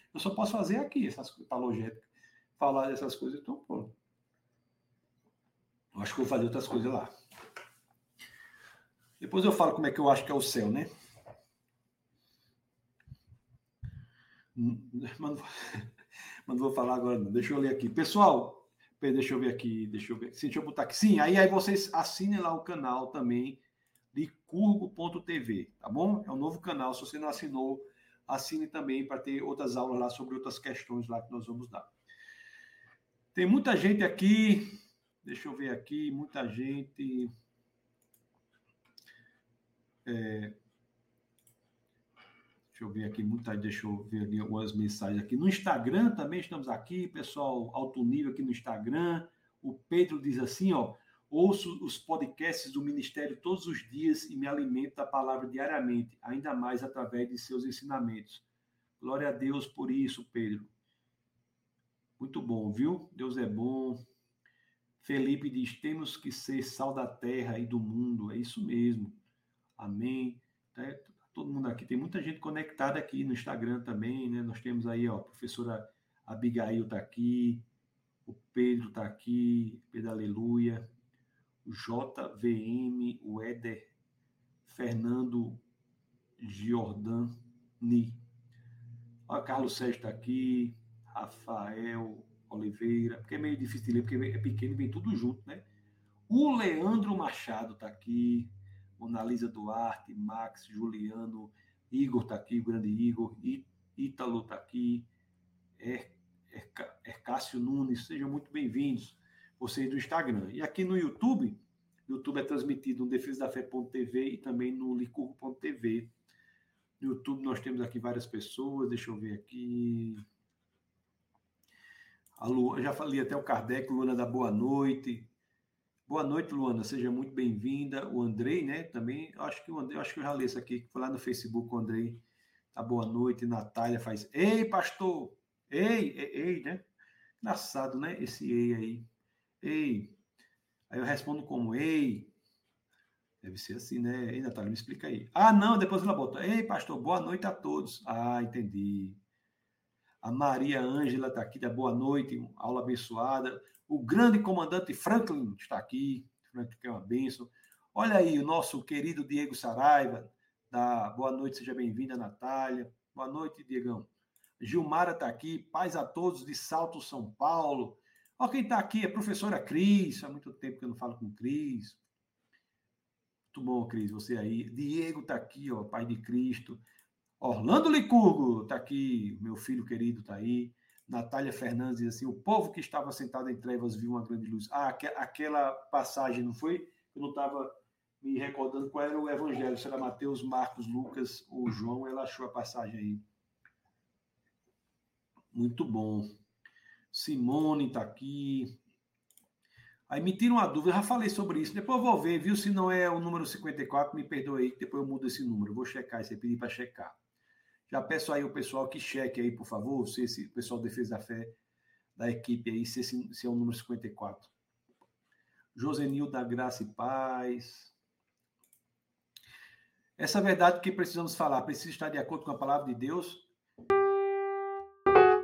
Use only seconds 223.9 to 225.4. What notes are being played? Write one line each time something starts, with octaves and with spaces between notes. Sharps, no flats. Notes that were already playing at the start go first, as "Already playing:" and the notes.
Already playing: G4
G4
F#4 G#4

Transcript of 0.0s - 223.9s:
Eu só posso fazer aqui essas apologéticas, falar dessas coisas, então pronto. Eu acho que vou fazer outras coisas lá. Depois eu falo como é que eu acho que é o céu, né? Mas não, mas vou falar agora, não. Deixa eu ler aqui. Pessoal, deixa eu ver aqui, deixa eu ver. Sim, deixa eu botar aqui. Sim, aí, aí vocês assinem lá o canal também de curgo.tv, tá bom? É um novo canal. Se você não assinou, assine também para ter outras aulas lá sobre outras questões lá que nós vamos dar. Tem muita gente aqui, deixa eu ver aqui, muita gente. É, Deixa eu ver aqui, muita, deixa eu ver ali algumas mensagens aqui. No Instagram também estamos aqui, pessoal, alto nível aqui no Instagram. O Pedro diz assim, ó, ouço os podcasts do Ministério todos os dias e me alimento da palavra diariamente, ainda mais através de seus ensinamentos. Glória a Deus por isso, Pedro. Muito bom, viu? Deus é bom. Felipe diz: temos que ser sal da terra e do mundo. É isso mesmo. Amém. Tá, todo mundo aqui, tem muita gente conectada aqui no Instagram também, né? Nós temos aí, ó, a professora Abigail está aqui, o Pedro está aqui, Pedro Aleluia, JVM, o Éder, Fernando Giordani, o Carlos Sérgio está aqui, Rafael Oliveira, porque é meio difícil de ler, porque é pequeno e vem tudo junto, né? O Leandro Machado está aqui, Monalisa Duarte, Max, Juliano, Igor está aqui, o grande Igor, Ítalo está aqui, er, Ercácio Nunes, sejam muito bem-vindos, vocês do Instagram. E aqui no YouTube, YouTube é transmitido no defesadafé.tv e também no licurgo.tv. No YouTube nós temos aqui várias pessoas, deixa eu ver aqui. A Lu, já falei até o Kardec, Luana da Boa Noite. Boa noite, Luana, seja muito bem-vinda. O Andrei, né, também, acho que o Andrei, acho que eu já li isso aqui, foi lá no Facebook, o Andrei. Tá boa noite, Natália faz, ei, pastor, ei, ei, ei, né? Engraçado, né, esse ei aí. Ei. Aí eu respondo como, ei. Deve ser assim, né? Ei, Natália, me explica aí. Ah, não, depois ela bota, ei, pastor, boa noite a todos. Ah, entendi. A Maria Ângela está aqui, da boa noite, aula abençoada. O grande comandante Franklin está aqui, Franklin que é uma bênção. Olha aí, o nosso querido Diego Saraiva, da boa noite, seja bem-vinda, Natália. Boa noite, Diegão. Gilmara está aqui, paz a todos de Salto, São Paulo. Olha quem está aqui, a professora Cris, há muito tempo que eu não falo com Cris. Muito bom, Cris, você aí. Diego está aqui, ó, Pai de Cristo. Orlando Licurgo está aqui, meu filho querido está aí. Natália Fernandes diz assim: o povo que estava sentado em trevas viu uma grande luz. Ah, aquela passagem, não foi? Eu não estava me recordando qual era o evangelho, se era Mateus, Marcos, Lucas ou João. Ela achou a passagem aí. Muito bom. Simone está aqui. Aí me tira uma dúvida, já falei sobre isso. Depois eu vou ver, viu? Se não é o número 54, me perdoe aí, depois eu mudo esse número. Vou checar, você pedir para checar. Já peço aí o pessoal que cheque aí, por favor, se esse pessoal de Defesa da Fé da equipe aí, se, esse, se é o número 54. Josenil da Graça e Paz. Essa verdade que precisamos falar, precisa estar de acordo com a palavra de Deus.